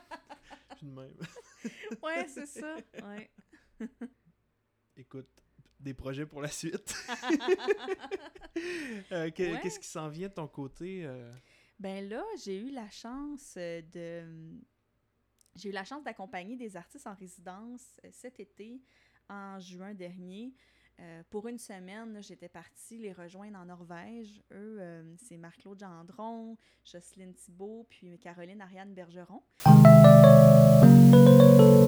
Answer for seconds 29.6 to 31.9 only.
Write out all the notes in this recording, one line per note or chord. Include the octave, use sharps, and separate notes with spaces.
C3 D#3 G#3 G5
E5
D5
C#5
C#3 F#3 A#3
B4
C5
C#5
A4